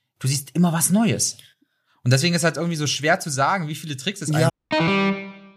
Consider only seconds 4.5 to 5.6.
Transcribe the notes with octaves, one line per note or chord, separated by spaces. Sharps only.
D#4
E3
G3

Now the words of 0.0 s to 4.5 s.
Du siehst immer was Neues. Und deswegen ist halt irgendwie so schwer zu sagen, wie viele Tricks es Ja.